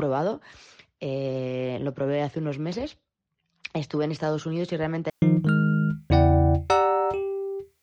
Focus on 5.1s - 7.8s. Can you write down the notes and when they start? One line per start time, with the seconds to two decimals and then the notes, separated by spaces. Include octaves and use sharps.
5.22 D#3 F3 D#4
5.45 D#3 G#3 F6
6.10 E2 C#3 E4 D5 F#5 G5
6.70 G4 D5 F#5 A#5 E6
7.14 G4